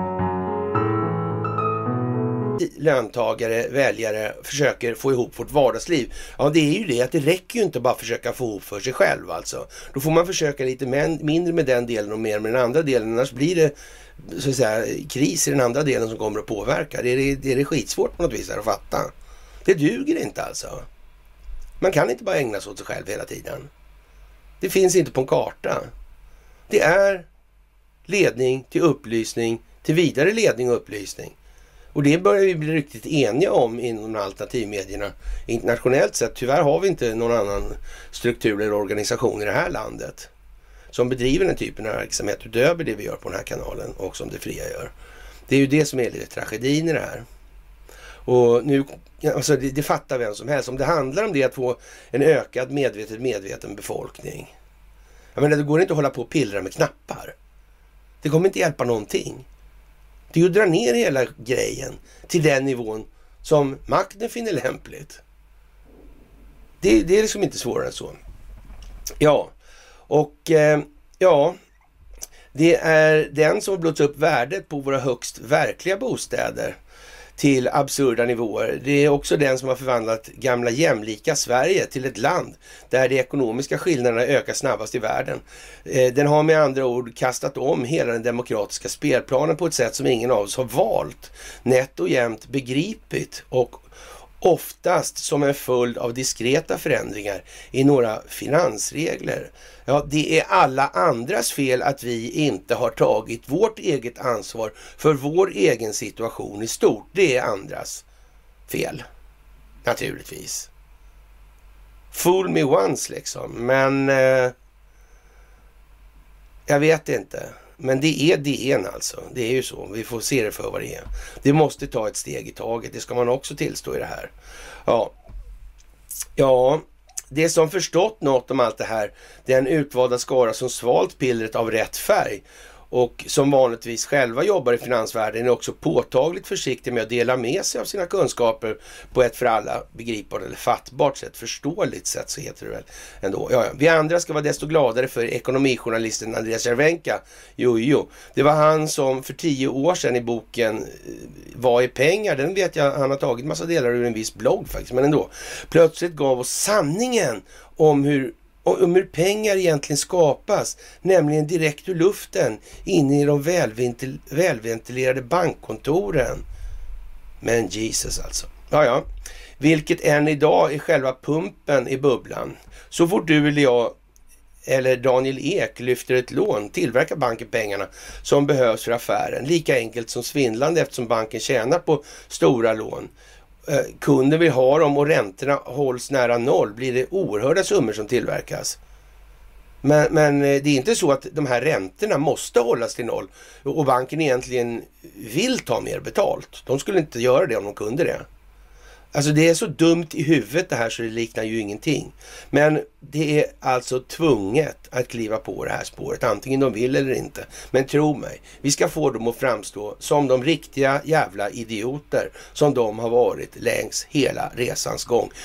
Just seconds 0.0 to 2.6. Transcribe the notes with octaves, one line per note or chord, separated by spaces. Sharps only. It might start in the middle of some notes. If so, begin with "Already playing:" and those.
Already playing: F#2 F#3
F#2
G#3
A2 E6
E3
A2
E6
A3 D#6
B2
A3
G#3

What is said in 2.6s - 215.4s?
löntagare, väljare försöker få ihop vårt vardagsliv. Ja, det är ju det att det räcker ju inte bara att försöka få ihop för sig själv alltså. Då får man försöka lite mindre med den delen och mer med den andra delen. Annars blir det så att säga, kris i den andra delen som kommer att påverka. Det är, det är skitsvårt på något vis att fatta. Det duger inte alltså. Man kan inte bara ägna sig åt sig själv hela tiden. Det finns inte på en karta. Det är ledning till upplysning, till vidare ledning och upplysning. Och det börjar vi bli riktigt eniga om inom de alternativmedierna internationellt sett. Tyvärr har vi inte någon annan struktur eller organisation i det här landet som bedriver den typen av verksamhet utöver det vi gör på den här kanalen och som det fria gör. Det är ju det som är lite tragedin i det här. Och nu, alltså det, det fattar vem som helst. Om det handlar om det att få en ökad medvetet medveten befolkning. Jag menar, det går inte att hålla på och pillra med knappar. Det kommer inte hjälpa någonting. Det är ju att dra ner hela grejen till den nivån som makten finner lämpligt. Det, det är liksom inte svårare än så. Ja, och eh, ja, det är den som har blåst upp värdet på våra högst verkliga bostäder till absurda nivåer. Det är också den som har förvandlat gamla jämlika Sverige till ett land där de ekonomiska skillnaderna ökar snabbast i världen. Eh, den har med andra ord kastat om hela den demokratiska spelplanen på ett sätt som ingen av oss har valt. Nätt och jämnt begripit och oftast som en följd av diskreta förändringar i några finansregler. Ja, det är alla andras fel att vi inte har tagit vårt eget ansvar för vår egen situation i stort. Det är andras fel, naturligtvis. Fool me once liksom, men eh, jag vet inte. Men det är DN alltså. Det är ju så. Vi får se det för vad det är. Det måste ta ett steg i taget. Det ska man också tillstå i det här. Ja, ja det som förstått något om allt det här, den utvalda skara som svalt pillret av rätt färg och som vanligtvis själva jobbar i finansvärlden är också påtagligt försiktig med att dela med sig av sina kunskaper på ett för alla begripbart eller fattbart sätt, förståeligt sätt så heter det väl ändå. Ja, ja. Vi andra ska vara desto gladare för ekonomijournalisten Andreas Cervenka. Jo, jo, det var han som för tio år sedan i boken eh, Vad är pengar? Den vet jag han har tagit massa delar ur en viss blogg faktiskt, men ändå. Plötsligt gav oss sanningen om hur om hur pengar egentligen skapas, nämligen direkt ur luften inne i de välventil välventilerade bankkontoren. Men Jesus alltså. Ja, ja. Vilket än idag är själva pumpen i bubblan. Så fort du eller jag eller Daniel Ek lyfter ett lån tillverkar banken pengarna som behövs för affären. Lika enkelt som svindlande eftersom banken tjänar på stora lån. Eh, Kunden vill ha dem och räntorna hålls nära noll blir det oerhörda summor som tillverkas. Men, men eh, det är inte så att de här räntorna måste hållas till noll och banken egentligen vill ta mer betalt. De skulle inte göra det om de kunde det. Alltså det är så dumt i huvudet det här så det liknar ju ingenting. Men det är alltså tvunget att kliva på det här spåret, antingen de vill eller inte. Men tro mig, vi ska få dem att framstå som de riktiga jävla idioter som de har varit längs hela resans gång.